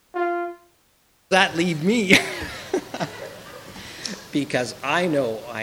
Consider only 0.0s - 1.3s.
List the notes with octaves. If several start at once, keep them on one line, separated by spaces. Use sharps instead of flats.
F4